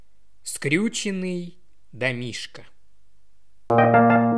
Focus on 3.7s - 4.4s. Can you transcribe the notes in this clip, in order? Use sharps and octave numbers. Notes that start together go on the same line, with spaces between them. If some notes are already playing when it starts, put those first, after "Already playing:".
Already playing: A#2
D#5 G5
A#3 F5 A5
F5 A5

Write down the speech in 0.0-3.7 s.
Скрюченный домишка.